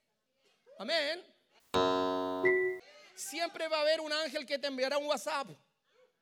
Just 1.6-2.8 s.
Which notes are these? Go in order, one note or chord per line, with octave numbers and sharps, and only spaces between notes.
F#2
F#4 B6 C7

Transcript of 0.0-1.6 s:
Amén.